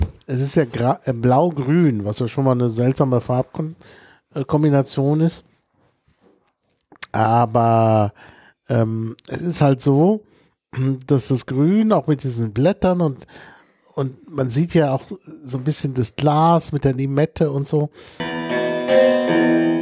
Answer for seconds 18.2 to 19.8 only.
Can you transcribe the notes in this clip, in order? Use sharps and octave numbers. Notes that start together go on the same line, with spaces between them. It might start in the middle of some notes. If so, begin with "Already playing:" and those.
Already playing: E2 B4
B2
B2 C4
E2